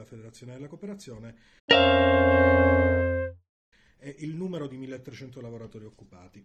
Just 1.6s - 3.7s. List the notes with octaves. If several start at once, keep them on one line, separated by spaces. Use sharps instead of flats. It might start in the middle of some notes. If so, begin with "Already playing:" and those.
F2 C#4 A#4 C5 E5 F5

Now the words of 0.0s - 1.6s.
la Federazione della Cooperazione